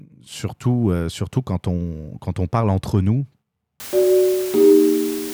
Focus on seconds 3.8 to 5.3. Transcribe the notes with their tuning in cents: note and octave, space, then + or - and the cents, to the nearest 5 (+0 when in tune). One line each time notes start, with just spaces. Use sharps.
F#4 +0 D5 +0
A#3 -10 D#4 +0 G4 +30